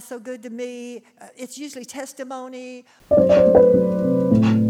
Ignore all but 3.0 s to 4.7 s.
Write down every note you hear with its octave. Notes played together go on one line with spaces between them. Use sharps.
D5
F#3 C5
D5
C5
A3
B4
F#3
C3
A2